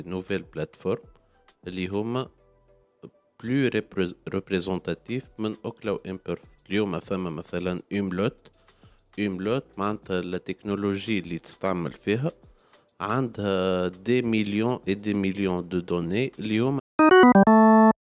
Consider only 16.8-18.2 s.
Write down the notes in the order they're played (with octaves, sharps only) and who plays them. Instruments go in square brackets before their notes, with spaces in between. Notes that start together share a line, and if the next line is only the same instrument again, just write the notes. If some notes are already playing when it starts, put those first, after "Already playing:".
[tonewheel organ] D#4
F#4
B3
G3
A3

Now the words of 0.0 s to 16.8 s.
nouvelles plateformes اللي هما plus représentatifs من اوكلا وامبرف اليوم ثم مثلا املوت املوت معناتها التكنولوجي اللي تستعمل فيها عندها دي مليون اي دي مليون دو دوني اليوم